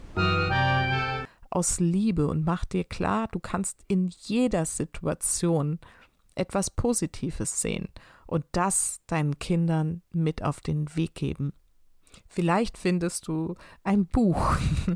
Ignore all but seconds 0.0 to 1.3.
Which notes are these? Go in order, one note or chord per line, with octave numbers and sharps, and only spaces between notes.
F#2 E3 F#4 G4 D#6 F6
C3 D5 G5 A#5
A4